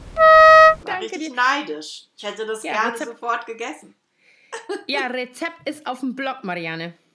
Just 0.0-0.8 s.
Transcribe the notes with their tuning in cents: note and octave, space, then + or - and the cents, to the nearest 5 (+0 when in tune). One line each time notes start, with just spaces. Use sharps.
D#5 +35